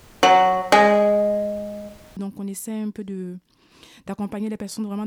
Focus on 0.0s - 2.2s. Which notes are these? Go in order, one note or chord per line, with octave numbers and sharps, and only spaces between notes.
F#3
G#3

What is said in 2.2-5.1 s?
Donc, on essaie un peu de d'accompagner les personnes vraiment